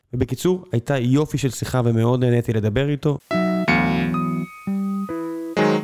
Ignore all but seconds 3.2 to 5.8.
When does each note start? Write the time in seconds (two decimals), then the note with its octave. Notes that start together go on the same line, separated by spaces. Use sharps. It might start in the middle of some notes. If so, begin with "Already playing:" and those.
3.31 F#3 D#4 F#4 E5
3.68 D2 E3 F#3 B3 F5 C#7
4.14 D#6
4.67 G3
5.09 E4 B4
5.57 D#3 F#3 G#3 C5 G#5